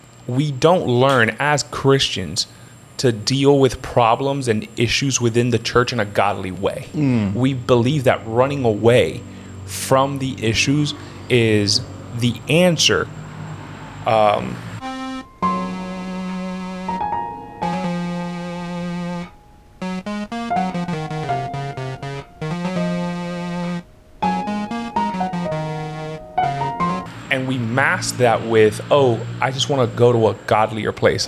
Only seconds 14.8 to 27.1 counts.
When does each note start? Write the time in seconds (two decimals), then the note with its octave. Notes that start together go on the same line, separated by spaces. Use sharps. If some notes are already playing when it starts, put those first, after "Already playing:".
Already playing: C4 C6
15.43 F#3 C6
16.88 A#5
17.01 G#5
17.12 A#5
17.62 F3 G#5
17.73 F#3
17.85 F3
19.82 F#3
20.06 G#3
20.32 A#3
20.50 F5
20.56 F#3 F#5
20.74 F3
20.87 F3
20.93 D#3
21.11 D#3
21.23 C#3
21.29 C3 F5
21.54 C#3
21.77 C3
22.03 C#3
22.42 D#3
22.51 F3
22.65 F#3
22.75 F3 D#5
24.22 F#3 G#5
24.47 G#3
24.71 A#3
24.96 G#3 A#5
25.14 F#3
25.20 F#5
25.33 F3
25.45 D#5
25.52 D#3
26.38 F#5
26.42 C#3 F5
26.61 A#5
26.80 F3 C6
26.89 F#3